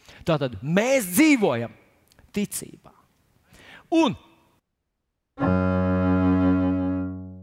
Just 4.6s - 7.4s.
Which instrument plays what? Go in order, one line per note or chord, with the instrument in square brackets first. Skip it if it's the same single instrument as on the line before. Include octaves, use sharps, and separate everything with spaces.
[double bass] F#2 C#4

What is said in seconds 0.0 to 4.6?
Tātad mēs dzīvojam ticībā. Un